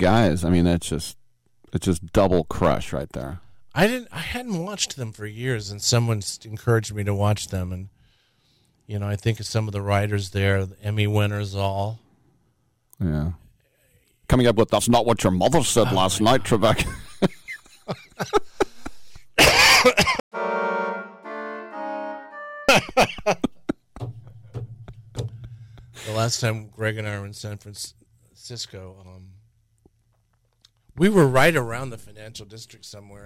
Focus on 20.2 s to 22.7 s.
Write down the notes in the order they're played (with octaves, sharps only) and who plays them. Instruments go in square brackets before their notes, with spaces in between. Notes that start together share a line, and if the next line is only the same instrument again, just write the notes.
[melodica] F#3 G3 A3 A#4
A3 D4 F4
G#3 C#4 D#4 D#5
D5